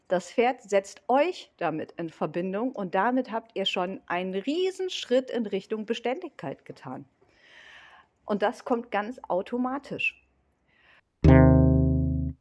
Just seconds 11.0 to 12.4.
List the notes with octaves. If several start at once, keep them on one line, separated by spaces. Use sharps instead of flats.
D#2 C3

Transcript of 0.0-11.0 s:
Das Pferd setzt euch damit in Verbindung und damit habt ihr schon einen Riesenschritt in Richtung Beständigkeit getan. Und das kommt ganz automatisch.